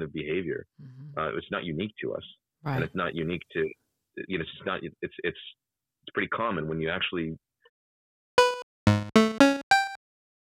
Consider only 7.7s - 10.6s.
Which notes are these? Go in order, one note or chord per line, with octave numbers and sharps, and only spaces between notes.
B4
G#2
A3
C#4
G5